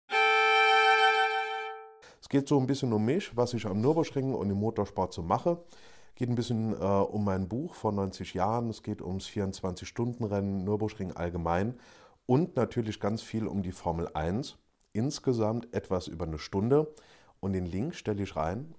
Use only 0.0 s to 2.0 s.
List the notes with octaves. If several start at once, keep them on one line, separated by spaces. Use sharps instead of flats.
A4 G5